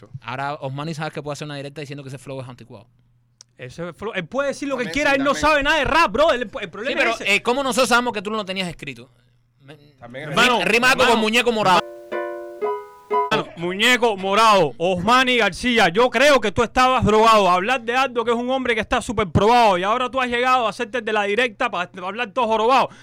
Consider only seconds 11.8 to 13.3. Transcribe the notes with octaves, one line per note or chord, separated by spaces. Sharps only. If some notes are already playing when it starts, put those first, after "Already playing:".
Already playing: F4 B4 D5
F4 B4 D5
G#4 B4 F5 B5
G#4 B4 F5 B5